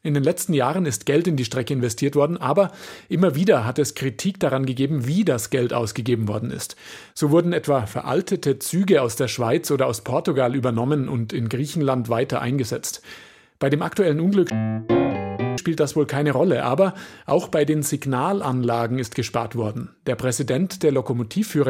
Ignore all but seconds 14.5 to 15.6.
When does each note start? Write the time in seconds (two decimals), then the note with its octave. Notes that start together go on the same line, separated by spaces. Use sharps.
14.51 A2
14.89 E2 C3 C#4 F4
15.11 G2 G#4
15.39 B2 G4